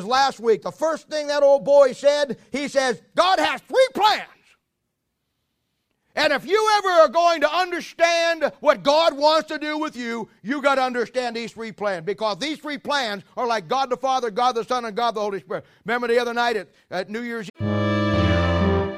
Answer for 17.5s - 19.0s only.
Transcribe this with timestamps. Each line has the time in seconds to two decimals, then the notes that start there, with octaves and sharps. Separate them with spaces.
17.60 G#2 E4 D5
18.13 F2
18.60 G3